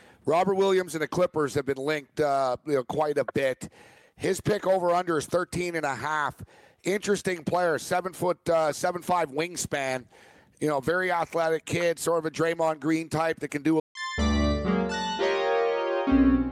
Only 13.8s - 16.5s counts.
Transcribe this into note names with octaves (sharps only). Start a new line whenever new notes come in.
C6 A6
D2 G2 A3 D5 D6 B6
F#3 G#3 A#3
A5 F#6 A#6
F4 G4 A#4 C#5 D#5
B1 C4 C#4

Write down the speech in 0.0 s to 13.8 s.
Robert Williams and the Clippers have been linked uh, you know, quite a bit. His pick over under is 13 and a half interesting player, seven foot, uh, seven five wingspan. You know, very athletic kid, sort of a Draymond Green type that can do a